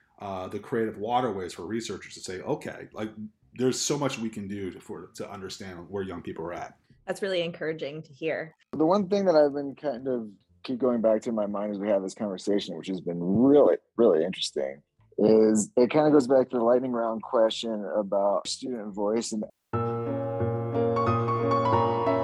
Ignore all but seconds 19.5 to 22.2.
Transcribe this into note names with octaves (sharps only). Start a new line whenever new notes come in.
A#2 E6
A#3 C#4
A#2
A#3 C#4
C#6
A#2 D#6
C#6
A#3 C#4
C#6
B5
A#2 A#5
C#4 E5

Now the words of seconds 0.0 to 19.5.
uh, the creative waterways for researchers to say, okay, like there's so much we can do to, for to understand where young people are at that's really encouraging to hear. The one thing that I've been kind of keep going back to in my mind as we have this conversation, which has been really, really interesting, is it kind of goes back to the lightning round question about student voice and